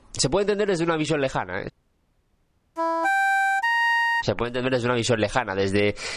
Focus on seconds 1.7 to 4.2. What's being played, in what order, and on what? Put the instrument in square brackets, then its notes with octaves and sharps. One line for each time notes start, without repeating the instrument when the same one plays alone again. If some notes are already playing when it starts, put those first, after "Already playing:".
[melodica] E4
G5
A#5